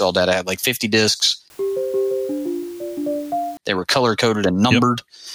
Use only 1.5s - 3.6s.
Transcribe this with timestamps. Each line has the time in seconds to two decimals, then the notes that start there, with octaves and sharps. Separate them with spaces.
1.59 G4
1.76 C5
1.94 G4
2.11 C5
2.29 D4
2.45 F4
2.63 F4
2.80 F4 D5
2.97 D4
3.06 D5
3.15 D4
3.32 D4 F5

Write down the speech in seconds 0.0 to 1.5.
All data had like 50 discs.